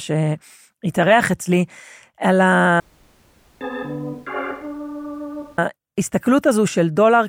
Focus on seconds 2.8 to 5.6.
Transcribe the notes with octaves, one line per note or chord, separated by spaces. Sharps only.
B3 C4 G#4 A5
D3 B3
C#4 F#4 G#4 C5 D5 F5
D4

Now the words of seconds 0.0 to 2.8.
שהתארח אצלי, על